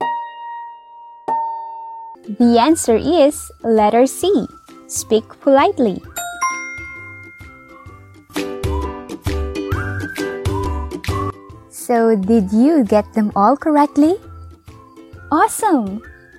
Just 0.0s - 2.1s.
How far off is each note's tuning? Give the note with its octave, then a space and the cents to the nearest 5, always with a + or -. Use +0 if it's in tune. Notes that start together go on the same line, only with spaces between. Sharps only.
A#5 +15
A#5 -45